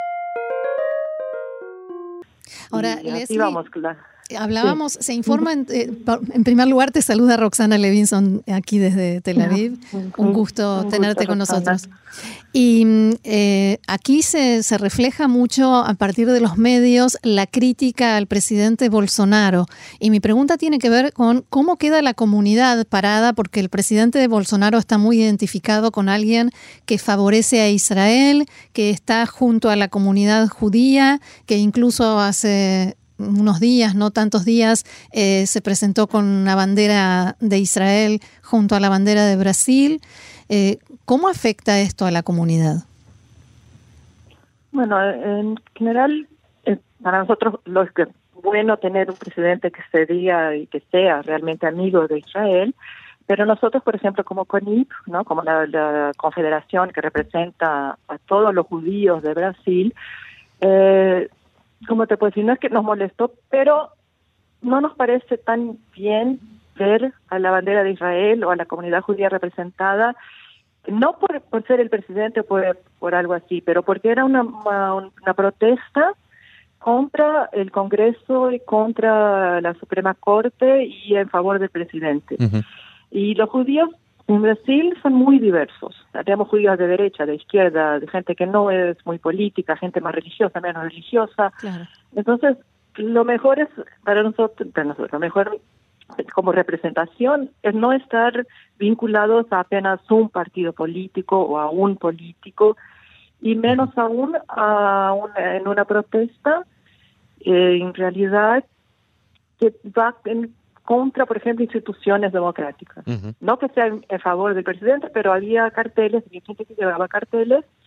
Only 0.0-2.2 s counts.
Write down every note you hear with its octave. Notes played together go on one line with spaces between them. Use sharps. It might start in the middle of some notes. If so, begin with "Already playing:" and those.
Already playing: F5
A#4
C5
C#5
D#5
D#5
D#5
C5
A#4
F#4
F4